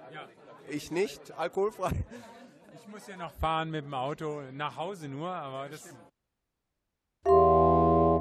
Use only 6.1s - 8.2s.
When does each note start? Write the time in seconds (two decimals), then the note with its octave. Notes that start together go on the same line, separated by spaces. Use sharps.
7.26 E2 G4 E5 F5 C6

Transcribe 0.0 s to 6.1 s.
Ja. Ich nicht, alkoholfrei. Ich muss ja noch fahren mit dem Auto, nach Hause nur, aber das